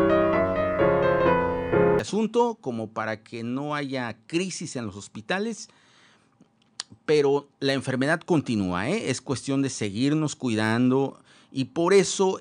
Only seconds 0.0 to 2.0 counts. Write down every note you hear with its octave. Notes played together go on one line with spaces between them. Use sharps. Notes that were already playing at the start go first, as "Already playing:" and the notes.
Already playing: G2 E3 G3 C#5
D#5
F#2 E5
D#5
C#3 F3 C#5
C5
C5
F2 B4
C#3 F3 G#3